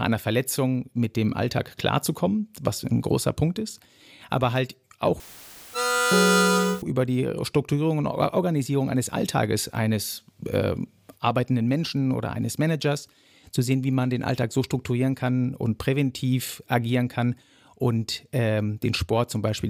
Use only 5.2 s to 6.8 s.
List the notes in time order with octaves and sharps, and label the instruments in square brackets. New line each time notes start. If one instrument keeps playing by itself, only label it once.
[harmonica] B3 B4 F6
[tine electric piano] F#3 G#4